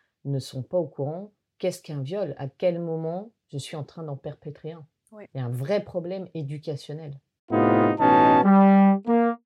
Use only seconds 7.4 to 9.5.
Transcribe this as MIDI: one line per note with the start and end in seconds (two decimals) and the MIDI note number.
7.51 7.92 45
7.51 7.92 48
7.51 7.92 59
7.51 7.92 63
7.51 7.92 65
8.00 8.40 33
8.00 8.40 47
8.00 8.40 61
8.00 8.40 63
8.00 8.40 81
8.44 8.93 55
9.08 9.30 58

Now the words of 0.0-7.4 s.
ne sont pas au courant qu'est-ce qu'un viol, à quel moment je suis en train d'en perpétrer un. Ouais. Il y a un vrai problème éducationnel.